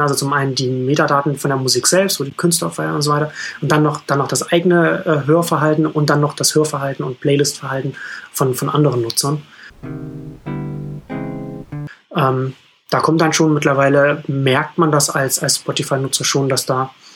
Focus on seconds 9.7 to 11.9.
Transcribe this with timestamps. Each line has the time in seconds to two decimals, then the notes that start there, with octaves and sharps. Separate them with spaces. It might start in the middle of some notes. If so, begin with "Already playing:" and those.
9.83 D2 C3 D#3
10.46 D2 D3 G3 B3 E4
11.10 C#3 E3 G#3 C4
11.72 D3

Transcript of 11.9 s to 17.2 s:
Ähm, da kommt dann schon mittlerweile, merkt man das als, als Spotify-Nutzer schon, dass da